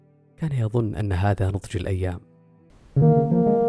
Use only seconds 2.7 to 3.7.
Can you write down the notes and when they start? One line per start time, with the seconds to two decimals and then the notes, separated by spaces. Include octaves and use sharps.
2.96 C#3
3.01 D#3 A#3
3.17 C#3
3.31 F3 A#3
3.46 G#3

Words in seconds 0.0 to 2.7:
كان يظن أن هذا نضج الأيام